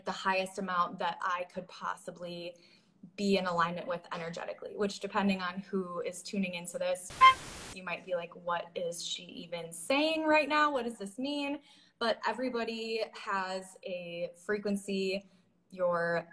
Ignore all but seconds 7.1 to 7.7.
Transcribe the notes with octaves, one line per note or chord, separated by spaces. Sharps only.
C6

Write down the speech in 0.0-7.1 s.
the highest amount that I could possibly be in alignment with energetically, which depending on who is tuning into this,